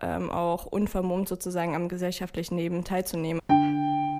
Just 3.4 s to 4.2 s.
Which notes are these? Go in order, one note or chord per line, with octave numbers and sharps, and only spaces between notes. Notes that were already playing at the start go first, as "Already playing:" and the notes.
D3 G5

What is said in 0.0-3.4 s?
ähm, auch unvermummt sozusagen am gesellschaftlichen Leben teilzunehmen.